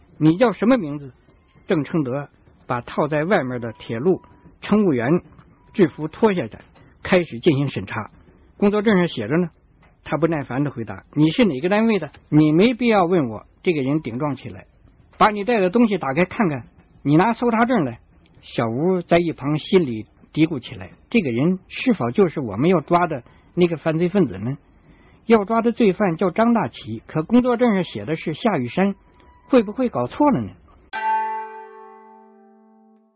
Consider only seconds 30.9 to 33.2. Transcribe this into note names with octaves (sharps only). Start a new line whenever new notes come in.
A3 G4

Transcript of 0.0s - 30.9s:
你叫什么名字？郑承德把套在外面的铁路乘务员制服脱下来，开始进行审查。工作证上写着呢。他不耐烦的回答：“你是哪个单位的？你没必要问我。”这个人顶撞起来：“把你带的东西打开看看，你拿搜查证来。”小吴在一旁心里嘀咕起来：“这个人是否就是我们要抓的那个犯罪分子呢？要抓的罪犯叫张大奇，可工作证上写的是夏雨山，会不会搞错了呢？”